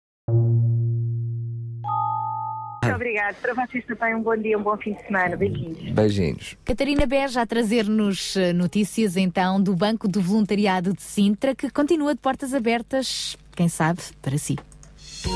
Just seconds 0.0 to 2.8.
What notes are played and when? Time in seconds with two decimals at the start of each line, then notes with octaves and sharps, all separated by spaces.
0.28 A#2
1.84 G#5 A5 D#6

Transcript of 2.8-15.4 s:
Muito obrigado. Para vocês também um bom dia, um bom fim de semana. Beijinhos. Beijinhos. Catarina Beja a trazer-nos eh, notícias então do Banco do Voluntariado de Sintra, que continua de portas abertas, quem sabe, para si.